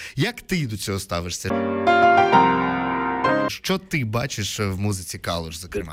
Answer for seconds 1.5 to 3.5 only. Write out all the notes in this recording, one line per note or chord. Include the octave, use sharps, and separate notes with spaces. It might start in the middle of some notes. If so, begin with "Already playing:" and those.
Already playing: G2 G3 A#3 C#4
F4 F5
F4 F5
G4 G5
C2 C3 F3 C4 A#4 A#5
C#3 G#3 D#4 C5 C6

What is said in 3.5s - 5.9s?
Що ти бачиш в музиці калуш, зокрема?